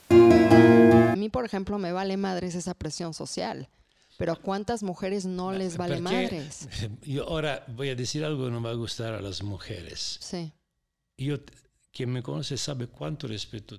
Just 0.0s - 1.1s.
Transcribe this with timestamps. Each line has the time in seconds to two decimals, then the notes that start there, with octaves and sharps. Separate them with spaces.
0.10 A#2 F4
0.30 E4
0.50 A#2 E4
0.91 A#2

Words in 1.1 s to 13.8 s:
mí, por ejemplo, me vale madres esa presión social. Pero ¿a cuántas mujeres no les vale madres? Yo ahora voy a decir algo que no va a gustar a las mujeres. Sí. Yo, quien me conoce sabe cuánto respeto